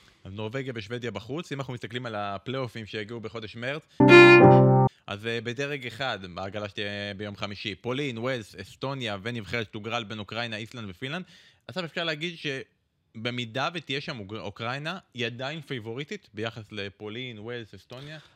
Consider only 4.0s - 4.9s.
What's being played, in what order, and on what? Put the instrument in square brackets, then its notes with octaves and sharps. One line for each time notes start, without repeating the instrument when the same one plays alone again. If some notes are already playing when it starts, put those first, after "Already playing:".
Already playing: [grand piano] C3 G3 D4
[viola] F4
[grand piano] C3 G3 C4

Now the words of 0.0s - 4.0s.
אז נורבגיה ושוודיה בחוץ, אם אנחנו מסתכלים על הפלייאופים שיגיעו בחודש מרץ,